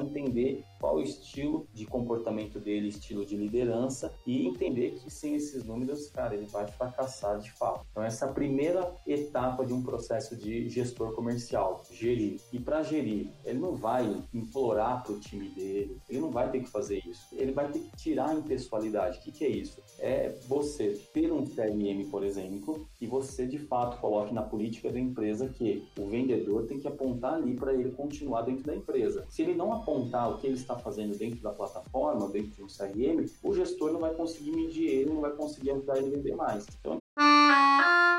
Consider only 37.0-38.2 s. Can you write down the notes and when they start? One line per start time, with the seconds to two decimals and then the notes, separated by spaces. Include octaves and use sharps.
37.18 D4
37.49 C#4
37.80 F4